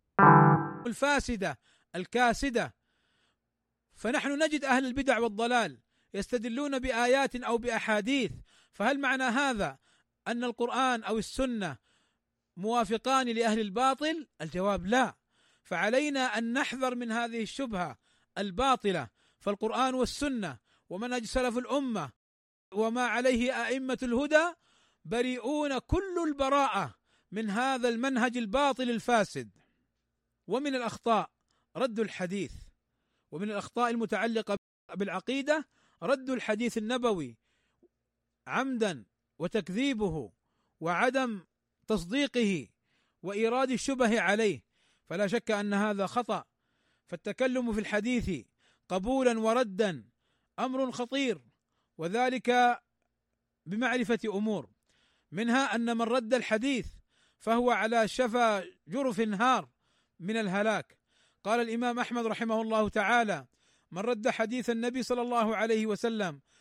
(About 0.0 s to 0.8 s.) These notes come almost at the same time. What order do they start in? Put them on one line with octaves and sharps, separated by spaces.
G3 D3 E3